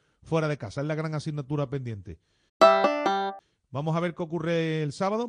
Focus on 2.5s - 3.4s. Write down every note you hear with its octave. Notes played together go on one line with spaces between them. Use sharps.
G3 E5
D4
G3